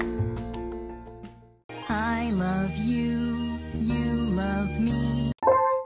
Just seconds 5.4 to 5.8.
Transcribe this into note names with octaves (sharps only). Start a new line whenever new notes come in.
C5 A5 C6